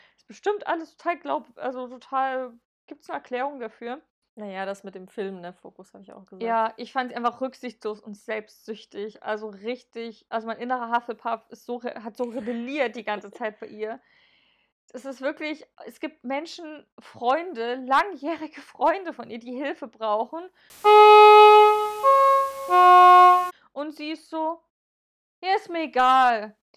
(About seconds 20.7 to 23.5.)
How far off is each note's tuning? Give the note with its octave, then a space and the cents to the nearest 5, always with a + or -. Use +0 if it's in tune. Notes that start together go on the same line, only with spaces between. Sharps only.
G#4 +30
C#5 -30
F#4 -40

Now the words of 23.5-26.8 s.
und sie ist so: „Ja, ist mir egal.